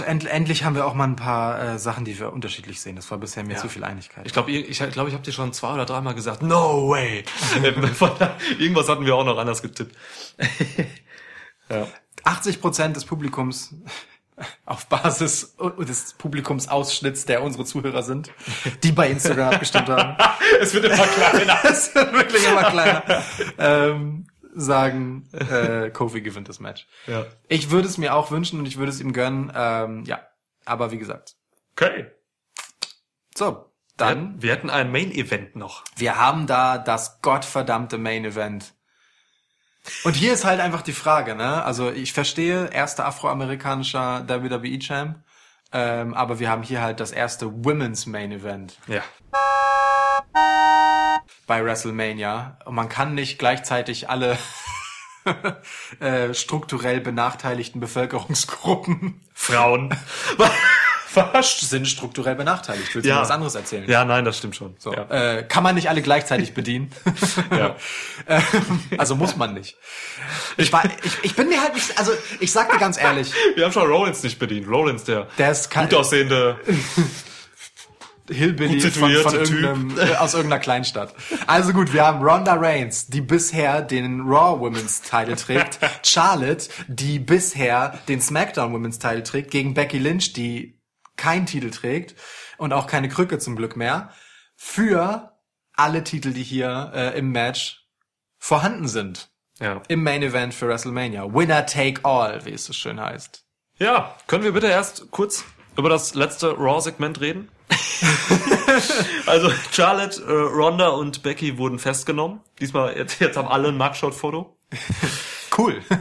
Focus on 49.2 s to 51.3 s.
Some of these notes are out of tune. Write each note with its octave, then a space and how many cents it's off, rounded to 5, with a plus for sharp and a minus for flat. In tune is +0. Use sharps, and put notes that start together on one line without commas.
C#5 +0 G#5 -25 E6 +0
D#4 +0 G5 -35 A#5 +0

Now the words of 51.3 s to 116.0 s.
bei WrestleMania. Und man kann nicht gleichzeitig alle äh, strukturell benachteiligten Bevölkerungsgruppen Frauen. was sind strukturell benachteiligt. Willst du mir was anderes erzählen? Ja, nein, das stimmt schon. So, Ja. äh, kann man nicht alle gleichzeitig bedienen. Ja. Ähm, also muss man nicht. Ich, war, ich, ich bin mir halt nicht, also ich sag dir ganz ehrlich, Wir haben schon Rollins nicht bedient. Rollins, der, der ist kein gut aussehende Hillbilly von, von irgendeinem, äh, aus irgendeiner Kleinstadt. Also gut, wir haben Ronda Reigns, die bisher den Raw Women's Title trägt, Charlotte, die bisher den SmackDown Women's Title trägt, gegen Becky Lynch, die keinen Titel trägt und auch keine Krücke zum Glück mehr, für alle Titel, die hier äh, im Match vorhanden sind. Ja. Im Main Event für WrestleMania. Winner take all, wie es so schön heißt. Ja, können wir bitte erst kurz über das letzte Raw-Segment reden? also Charlotte, äh, Ronda und Becky wurden festgenommen. Diesmal jetzt, jetzt haben alle ein Mugshot-Foto. Cool.